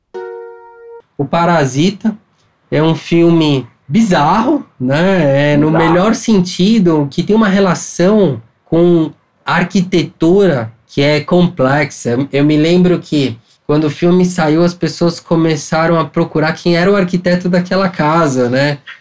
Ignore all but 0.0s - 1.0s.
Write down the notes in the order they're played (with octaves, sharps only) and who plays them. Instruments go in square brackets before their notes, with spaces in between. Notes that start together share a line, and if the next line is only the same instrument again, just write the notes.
[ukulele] F#4 [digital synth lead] A#4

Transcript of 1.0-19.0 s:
O Parasita é um filme bizarro, né? É, no melhor sentido, que tem uma relação com arquitetura que é complexa. Eu me lembro que quando o filme saiu, as pessoas começaram a procurar quem era o arquiteto daquela casa, né?